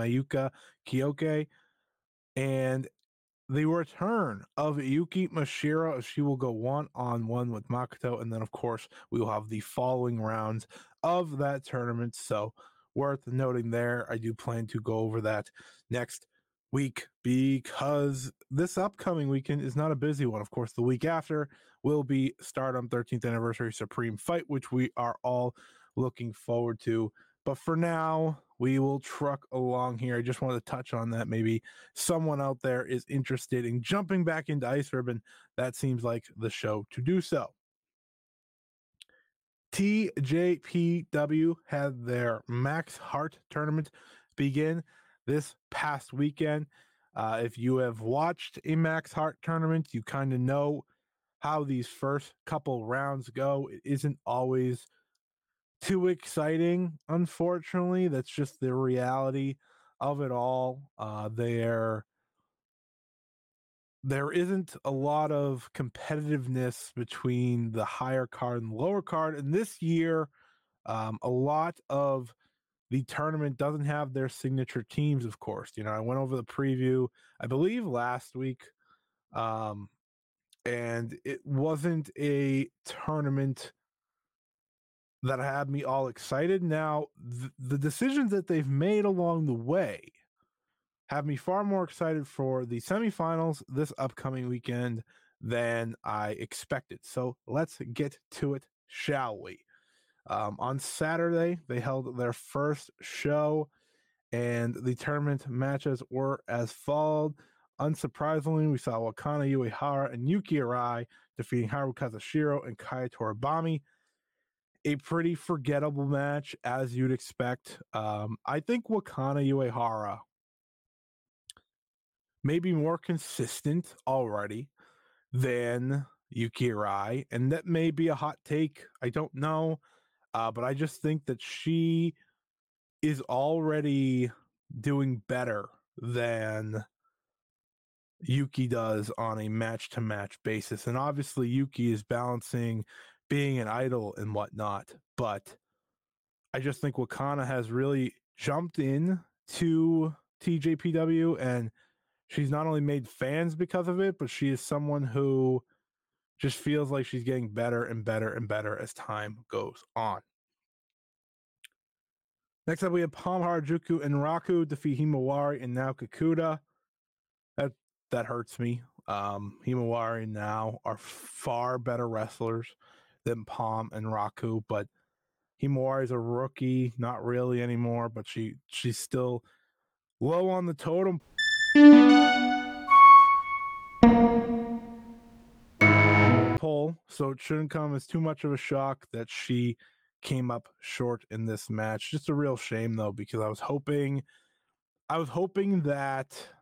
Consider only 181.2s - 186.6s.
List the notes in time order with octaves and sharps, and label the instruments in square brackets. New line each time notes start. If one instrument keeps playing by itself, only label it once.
[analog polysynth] A6
D4
B3
F#5
[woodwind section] C#6
[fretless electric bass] A#3
[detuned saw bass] G#2 [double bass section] D#3 [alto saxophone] E4 [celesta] C#7
[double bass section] B2 B3